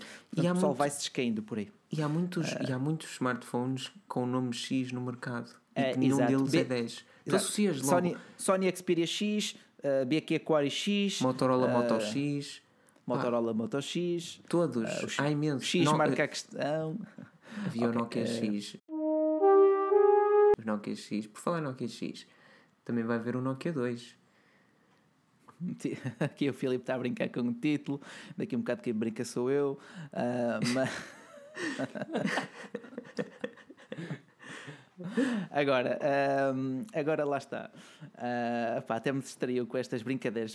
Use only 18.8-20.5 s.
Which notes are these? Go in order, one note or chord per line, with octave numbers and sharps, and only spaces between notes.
D#4
G4
G#4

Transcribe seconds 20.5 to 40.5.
O Nokia X. Por falar Nokia X, também vai haver o Nokia 2. Aqui o Filipe está a brincar com o título, daqui um bocado quem brinca sou eu. Uh, mas... Agora, um, agora lá está. Uh, pá, até me distraiu com estas brincadeiras.